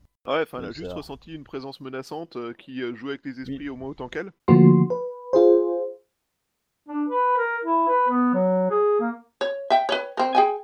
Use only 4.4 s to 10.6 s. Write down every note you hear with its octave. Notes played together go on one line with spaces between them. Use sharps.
D3 F3 A3 A#3 F#4 C6
B4
F4 G#4 C5
D4
B4
A#4
E4
B4
B3
F#3
G#4
A#3
C#5
E5 G5
B4 C#5
C4 A#4
G#4 G5 G#5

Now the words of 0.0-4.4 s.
Ouais, enfin, elle a juste ressenti une présence menaçante qui jouait avec les esprits au moins autant qu'elle.